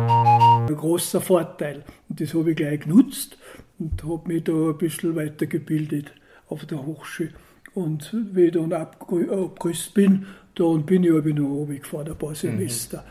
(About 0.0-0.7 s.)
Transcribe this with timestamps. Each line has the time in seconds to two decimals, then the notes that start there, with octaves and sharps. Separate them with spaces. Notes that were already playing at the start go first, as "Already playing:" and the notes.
Already playing: A#2
0.09 A#5
0.25 G#5
0.40 A#5